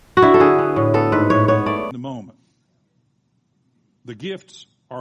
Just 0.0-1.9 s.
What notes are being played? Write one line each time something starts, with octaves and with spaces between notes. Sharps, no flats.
F#4
D3 E4
A4
D3 G#4
B3
A2
B3 A4
G#2 B4
A2 C#5
B3 C#5
A3 D5